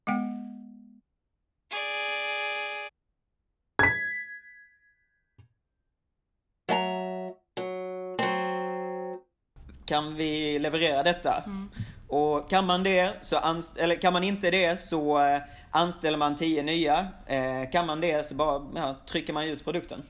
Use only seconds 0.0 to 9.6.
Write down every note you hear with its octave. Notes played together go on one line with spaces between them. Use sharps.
G#3 B3 G5
G#4 D5
G#6 B6
F#3 E5 A5 A#5
F#3
F#3 C4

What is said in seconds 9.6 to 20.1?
kan vi leverera detta? Mm. Och kan man det, så eller kan man inte det så eh, anställer man tio nya. Eh, kan man det så bara ja, trycker man ut produkten.